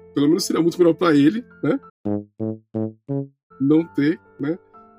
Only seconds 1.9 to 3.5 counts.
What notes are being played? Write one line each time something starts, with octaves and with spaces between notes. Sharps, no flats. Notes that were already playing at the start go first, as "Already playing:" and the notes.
G#2
A2
A2
C#3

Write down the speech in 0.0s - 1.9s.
pelo menos seria muito melhor para ele, né?